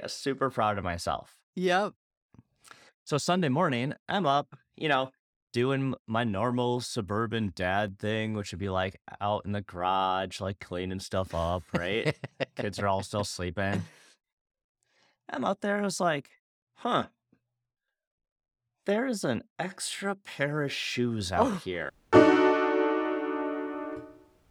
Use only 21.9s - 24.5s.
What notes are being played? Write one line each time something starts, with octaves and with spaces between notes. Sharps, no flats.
D4 D#4 F#4 A4